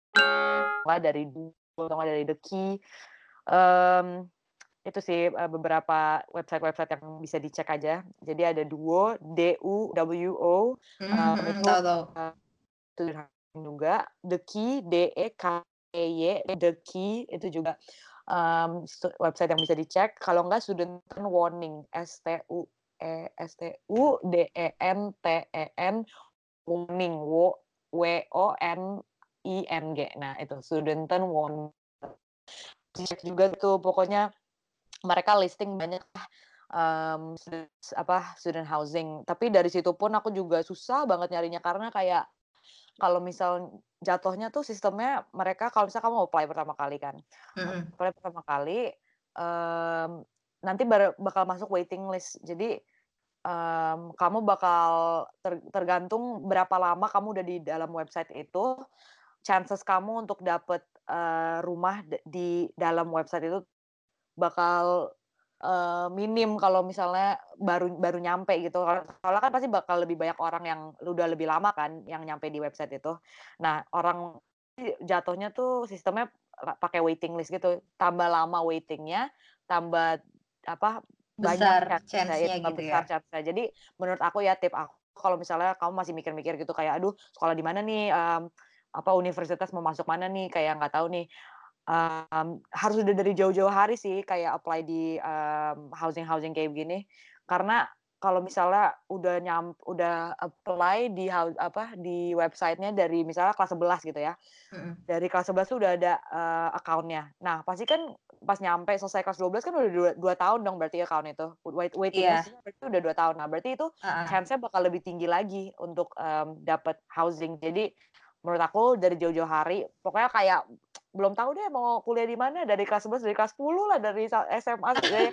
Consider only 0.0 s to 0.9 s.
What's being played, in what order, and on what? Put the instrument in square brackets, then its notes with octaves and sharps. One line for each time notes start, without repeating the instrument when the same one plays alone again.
[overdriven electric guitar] G#3 C#5 [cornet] G#4 [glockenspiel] F6 [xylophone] G6 F7